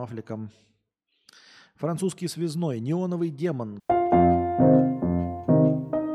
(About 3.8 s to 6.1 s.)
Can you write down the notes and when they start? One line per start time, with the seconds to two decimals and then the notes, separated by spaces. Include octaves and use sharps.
3.89 F4 F5
4.12 F2 F4 F5
4.58 C3 D#3 C4
5.02 F2
5.48 C3 D#3 C4
5.93 D#4 D#5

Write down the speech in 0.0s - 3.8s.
Аффлеком. Французский связной, неоновый демон,